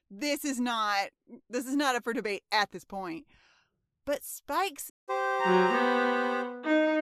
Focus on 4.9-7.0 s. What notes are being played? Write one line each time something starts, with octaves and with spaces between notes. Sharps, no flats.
G4 C5
F#3 A#5
B3
D#4